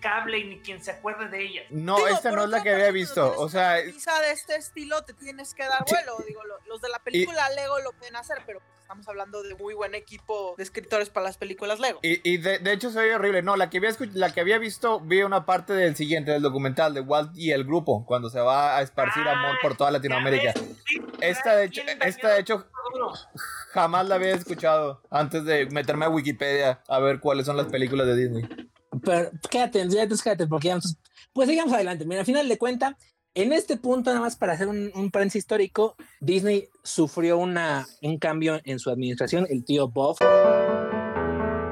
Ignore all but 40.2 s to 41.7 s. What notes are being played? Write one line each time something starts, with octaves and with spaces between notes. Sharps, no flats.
F#3 B4 D5
A3
A3
A3
E2
A3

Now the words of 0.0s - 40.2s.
cable y ni quien se acuerde de ellas. No, Digo, esta no es la que había visto. O sea, franquicia de este estilo te tienes que dar vuelo. Digo, lo- los de la película Lego lo pueden hacer, pero pues estamos hablando de muy buen equipo de escritores para las películas Lego. Y, y de, de hecho soy horrible. No, la que, había la que había visto, vi una parte del siguiente, del documental de Walt y el grupo, cuando se va a esparcir amor por toda Latinoamérica. Ya ves, sí, Esta de ¿quién hecho, esta de hecho? Jamás la había escuchado antes de meterme a Wikipedia a ver cuáles son las películas de Disney. Pero quédate, quédate, porque ya pues sigamos adelante. Mira, al final de cuenta, en este punto, nada más para hacer un, un paréntesis histórico, Disney sufrió una, un cambio en su administración. El tío Bob